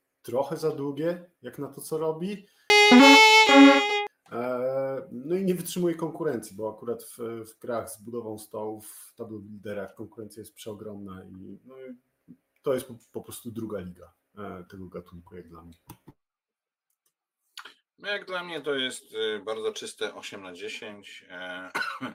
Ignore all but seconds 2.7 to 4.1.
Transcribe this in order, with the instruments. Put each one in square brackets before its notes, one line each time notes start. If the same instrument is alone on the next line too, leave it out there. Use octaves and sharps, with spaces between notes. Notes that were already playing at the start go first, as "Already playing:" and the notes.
Already playing: [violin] G#4
[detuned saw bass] B3
[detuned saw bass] C#4 [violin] A4
[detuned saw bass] C#4 [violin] G#4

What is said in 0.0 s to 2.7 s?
trochę za długie, jak na to, co robi.